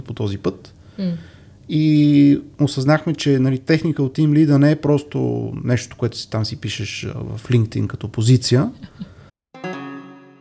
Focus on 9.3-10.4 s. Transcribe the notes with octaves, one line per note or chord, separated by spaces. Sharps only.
C4
F#3
C#3